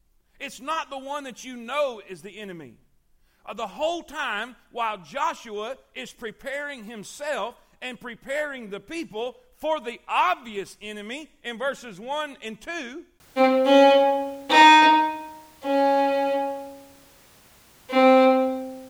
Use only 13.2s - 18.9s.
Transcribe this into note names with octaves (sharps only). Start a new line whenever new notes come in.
C4
C#4
D#4
C#4
C4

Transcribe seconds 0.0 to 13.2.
It's not the one that you know is the enemy. Uh, the whole time, while Joshua is preparing himself and preparing the people for the obvious enemy in verses 1 and 2,